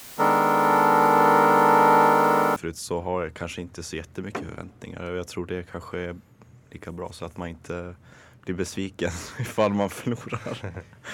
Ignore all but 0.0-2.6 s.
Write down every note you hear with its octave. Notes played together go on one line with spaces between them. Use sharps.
D#3 G#3 B3 D4 A4 A#4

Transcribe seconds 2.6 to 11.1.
förut så har jag kanske inte så jättemycket förväntningar. Jag tror det kanske är lika bra så att man inte blir besviken ifall man förlorar.